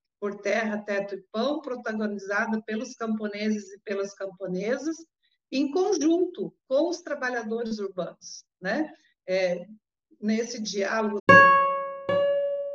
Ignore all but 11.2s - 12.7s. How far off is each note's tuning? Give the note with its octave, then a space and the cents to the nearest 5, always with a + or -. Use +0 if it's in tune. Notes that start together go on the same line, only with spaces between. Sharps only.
C#5 -5
C#5 +40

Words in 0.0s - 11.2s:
por terra, teto e pão, protagonizada pelos camponeses e pelas camponesas, em conjunto com os trabalhadores urbanos, né? É, nesse diálogo